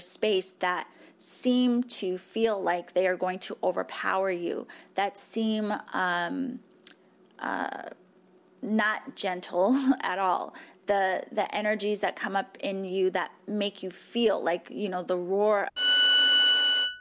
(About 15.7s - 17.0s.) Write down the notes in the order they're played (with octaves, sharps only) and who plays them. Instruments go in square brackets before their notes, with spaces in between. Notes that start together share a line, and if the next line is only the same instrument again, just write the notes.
[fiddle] F#6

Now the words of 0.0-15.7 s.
space that seem to feel like they are going to overpower you, that seem um, uh, not gentle at all. The, the energies that come up in you that make you feel like, you know, the roar